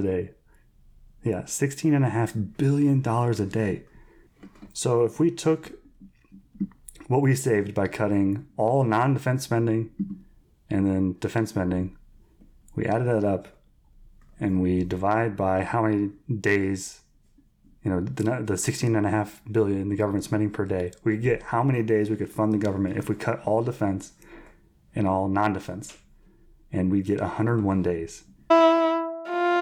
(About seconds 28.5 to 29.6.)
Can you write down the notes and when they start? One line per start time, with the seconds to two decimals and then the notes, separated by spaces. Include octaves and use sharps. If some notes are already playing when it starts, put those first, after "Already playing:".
Already playing: E4
29.31 F4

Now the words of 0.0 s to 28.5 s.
day. Yeah, sixteen and a half billion dollars a day. So if we took what we saved by cutting all non-defense spending and then defense spending, we added that up and we divide by how many days you know the, the 16 and a half billion the government spending per day we get how many days we could fund the government if we cut all defense and all non-defense and we'd get 101 days